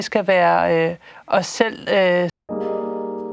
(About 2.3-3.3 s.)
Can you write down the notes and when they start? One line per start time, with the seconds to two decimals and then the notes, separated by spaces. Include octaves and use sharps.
2.49 G3 A#3 D#4 G#4 D#5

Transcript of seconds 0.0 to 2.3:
skal være øh, os selv øh,